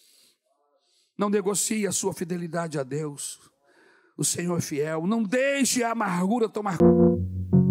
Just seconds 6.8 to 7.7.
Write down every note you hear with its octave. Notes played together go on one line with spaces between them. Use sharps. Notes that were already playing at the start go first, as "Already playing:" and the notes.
Already playing: F2 F3 A#3 F4 B4
F#2
C#3 F#3